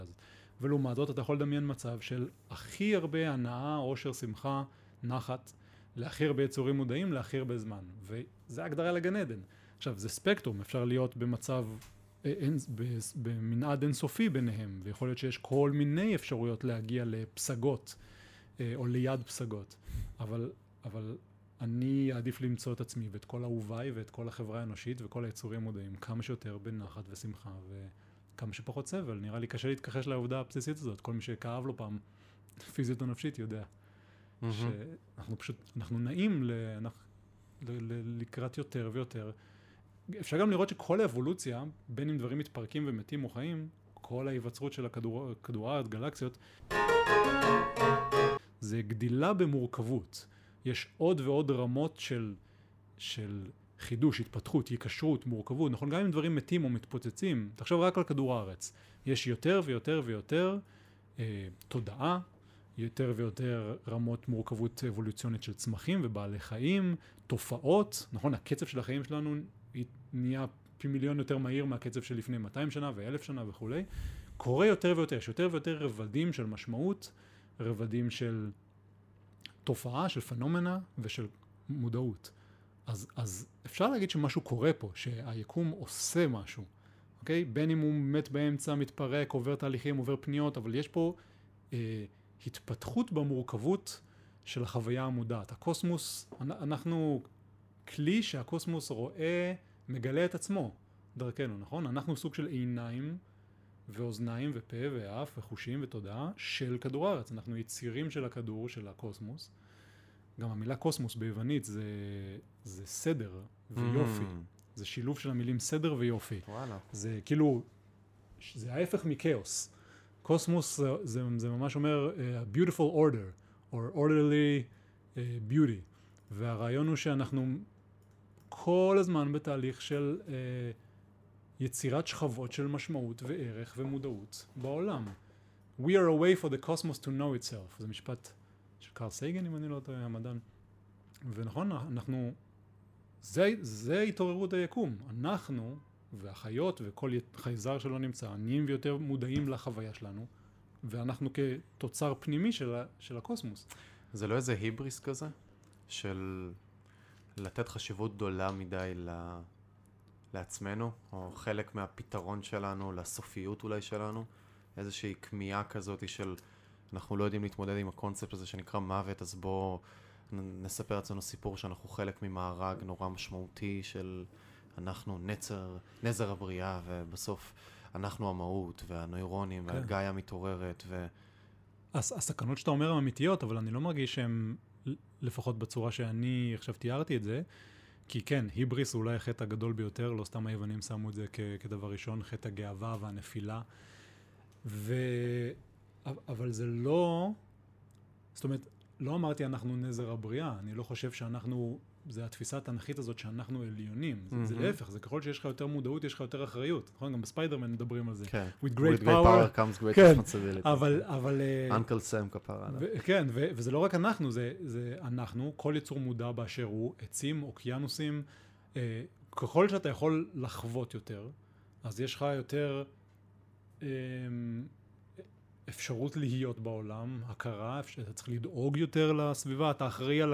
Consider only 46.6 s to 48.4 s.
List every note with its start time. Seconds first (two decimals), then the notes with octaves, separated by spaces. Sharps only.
46.71 F3 G#3 D#4 G#4
46.88 A#4 A#5
47.06 F3 G#3 D#4 G#4 G#5
47.24 C#4 C#5
47.41 C#3 F3 A#3
47.76 C#3 F3 A#3
48.12 C#3 F3 A#3 G#4